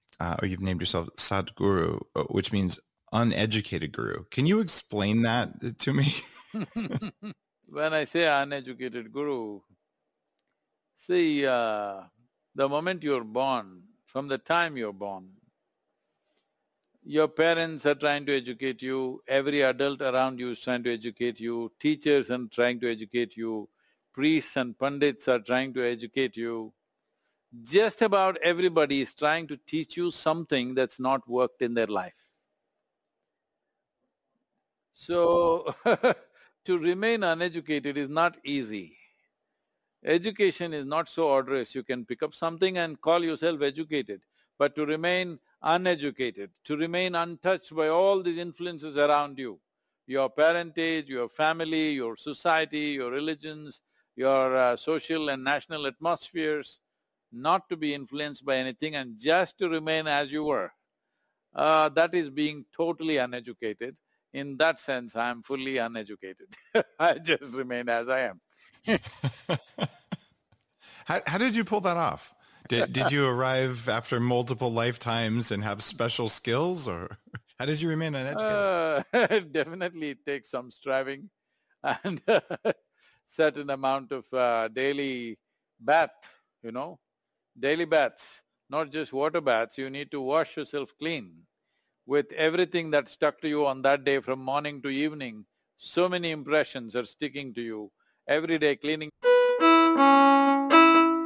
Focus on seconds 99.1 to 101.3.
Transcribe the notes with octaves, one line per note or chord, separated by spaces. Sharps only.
B4
E4
C#4
E4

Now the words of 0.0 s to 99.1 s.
uh, or you've named yourself Sadhguru, uh, which means uneducated guru. Can you explain that to me? when I say uneducated guru, see, uh, the moment you're born, from the time you're born, your parents are trying to educate you, every adult around you is trying to educate you, teachers are trying to educate you, priests and pundits are trying to educate you. Just about everybody is trying to teach you something that's not worked in their life. So, to remain uneducated is not easy. Education is not so odorous. You can pick up something and call yourself educated. But to remain uneducated, to remain untouched by all these influences around you, your parentage, your family, your society, your religions, your uh, social and national atmospheres, not to be influenced by anything and just to remain as you were, uh, that is being totally uneducated. In that sense, I am fully uneducated. I just remain as I am. how, how did you pull that off? Did, did you arrive after multiple lifetimes and have special skills or how did you remain uneducated? Uh, definitely it takes some striving and certain amount of uh, daily bath, you know, daily baths, not just water baths, you need to wash yourself clean with everything that stuck to you on that day from morning to evening. So many impressions are sticking to you, every day cleaning